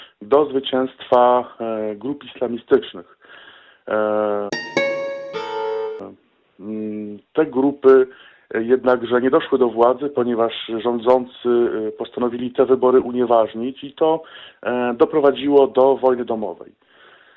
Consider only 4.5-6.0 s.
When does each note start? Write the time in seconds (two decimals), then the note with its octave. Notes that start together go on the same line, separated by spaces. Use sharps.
4.52 A#5
4.77 C#5
5.33 A2 A4 A#4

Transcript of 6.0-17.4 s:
Te grupy jednakże nie doszły do władzy, ponieważ rządzący postanowili te wybory unieważnić i to doprowadziło do wojny domowej.